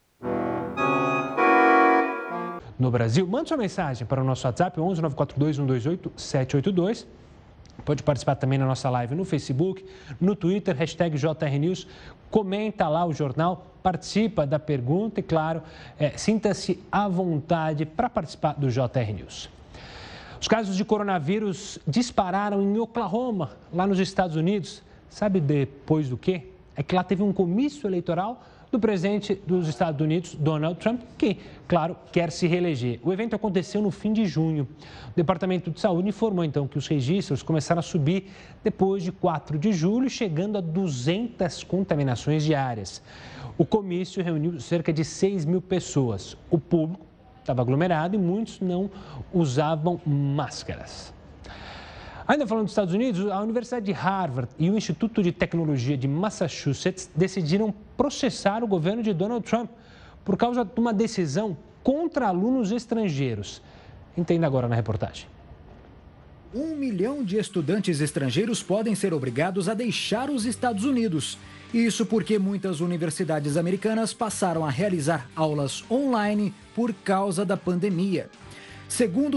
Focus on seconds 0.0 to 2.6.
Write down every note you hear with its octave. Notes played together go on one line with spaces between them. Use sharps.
E2 G2 B2
D2 C3 C#4 G#5 D#6
A#3 C#4 E4 F#4 A#4 B4
F3 A#3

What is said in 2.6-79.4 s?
no Brasil? Mande sua mensagem para o nosso WhatsApp, 11 942 128 782 Pode participar também na nossa live no Facebook, no Twitter, hashtag JRNews. Comenta lá o jornal, participa da pergunta e, claro, é, sinta-se à vontade para participar do JR News. Os casos de coronavírus dispararam em Oklahoma, lá nos Estados Unidos. Sabe depois do quê? É que lá teve um comício eleitoral do presidente dos Estados Unidos, Donald Trump, que, claro, quer se reeleger. O evento aconteceu no fim de junho. O Departamento de Saúde informou então que os registros começaram a subir depois de 4 de julho, chegando a 200 contaminações diárias. O comício reuniu cerca de 6 mil pessoas. O público estava aglomerado e muitos não usavam máscaras. Ainda falando dos Estados Unidos, a Universidade de Harvard e o Instituto de Tecnologia de Massachusetts decidiram processar o governo de Donald Trump por causa de uma decisão contra alunos estrangeiros. Entenda agora na reportagem. Um milhão de estudantes estrangeiros podem ser obrigados a deixar os Estados Unidos. Isso porque muitas universidades americanas passaram a realizar aulas online por causa da pandemia. Segundo